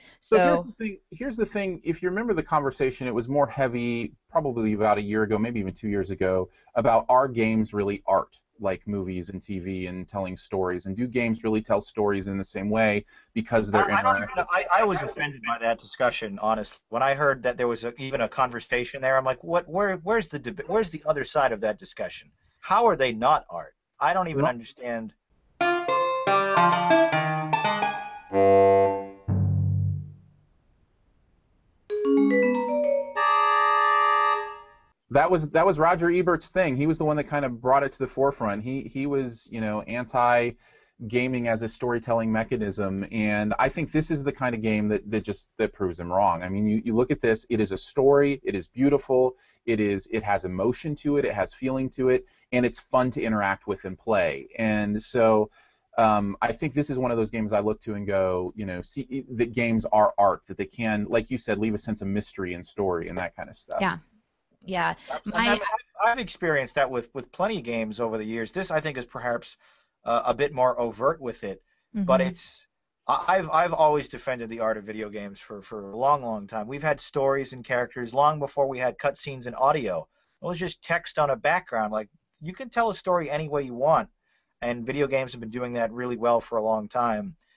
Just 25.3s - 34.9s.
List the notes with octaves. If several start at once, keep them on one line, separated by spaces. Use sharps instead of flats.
F4
C5
G3
F3
F3
E4
D#3
A5
G#3
G#5
G2
G2 D3 F#3
G#4
C#4
G#3
B4
B3
A#5
D5
C#5
G#4 D5 A5 A#5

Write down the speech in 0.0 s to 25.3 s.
So, here's the thing. Here's the thing. If you remember the conversation, it was more heavy, probably about a year ago, maybe even two years ago, about are games really art, like movies and TV and telling stories, and do games really tell stories in the same way because they're I, I, don't interactive? even, I, I was offended by that discussion, honestly. When I heard that there was a, even a conversation there, I'm like, what? Where? Where's the deb- Where's the other side of that discussion? How are they not art? I don't even Well- understand.